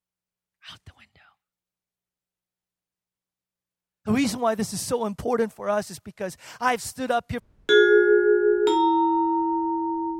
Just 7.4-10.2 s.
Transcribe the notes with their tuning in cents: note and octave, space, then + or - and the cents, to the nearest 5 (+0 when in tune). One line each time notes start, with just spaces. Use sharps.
F4 +40 G#4 +5
E4 +0 A#5 -15